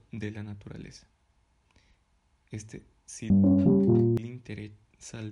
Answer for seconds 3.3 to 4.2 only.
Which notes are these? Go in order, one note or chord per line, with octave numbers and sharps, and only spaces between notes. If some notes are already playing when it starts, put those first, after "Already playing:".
Already playing: G2
C#4
G3
A#2